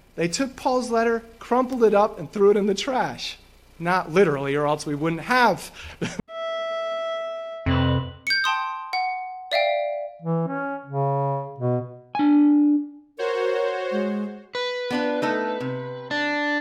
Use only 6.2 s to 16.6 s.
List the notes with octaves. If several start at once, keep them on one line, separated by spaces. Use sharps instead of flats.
E5
F2 C3 C4 B4
G6 C#7
G5 A5 C6 D#6
F#5
D5 E5 F5 G5
E3
C#4
C#3
B2
D4 G#5
F#4 A#4 C5 C#5
G#3
B4
B3 D4 F4
A3 D#4 A4
C3
D4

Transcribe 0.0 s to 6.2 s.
They took Paul's letter, crumpled it up, and threw it in the trash. Not literally, or else we wouldn't have